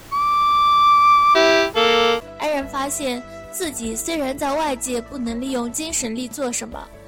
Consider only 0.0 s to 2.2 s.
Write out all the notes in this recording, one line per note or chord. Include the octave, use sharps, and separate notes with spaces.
D6
E4 G4
A#3 A4